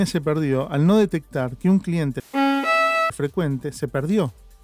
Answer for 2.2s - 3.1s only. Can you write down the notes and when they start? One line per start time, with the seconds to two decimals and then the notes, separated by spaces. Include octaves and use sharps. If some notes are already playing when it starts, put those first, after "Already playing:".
2.35 C#4
2.66 E5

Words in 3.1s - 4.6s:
frecuente se perdió,